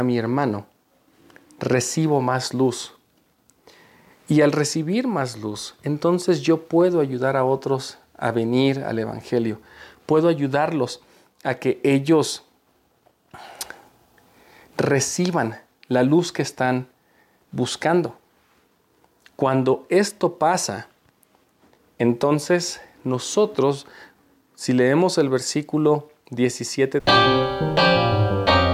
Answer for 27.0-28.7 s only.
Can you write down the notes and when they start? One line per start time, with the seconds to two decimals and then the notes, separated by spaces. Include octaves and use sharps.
27.07 A#2 G3 C#4 G4
27.25 C3
27.60 D#3
27.77 F3 G3 C#4 G4
27.95 A#2
28.12 G#2
28.30 G2
28.47 F2 C#4 G4 A#4 D#5